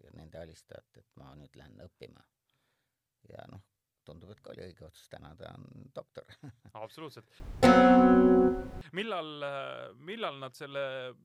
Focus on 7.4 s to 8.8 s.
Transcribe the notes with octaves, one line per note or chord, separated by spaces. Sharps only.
F#3 B3 C4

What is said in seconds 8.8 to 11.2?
millal, millal nad selle